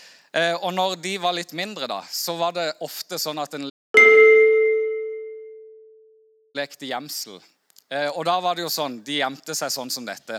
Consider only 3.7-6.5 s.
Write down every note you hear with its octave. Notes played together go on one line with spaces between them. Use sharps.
A4 C7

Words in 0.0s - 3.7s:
Eh, og når de var litt mindre, da, så var det ofte sånn at en